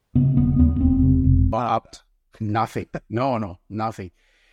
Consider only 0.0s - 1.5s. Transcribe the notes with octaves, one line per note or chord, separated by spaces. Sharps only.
C#3 B3
E1 B3
D#2 B3
E1 C4
C3
E1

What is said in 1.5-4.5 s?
are up nothing. No no nothing.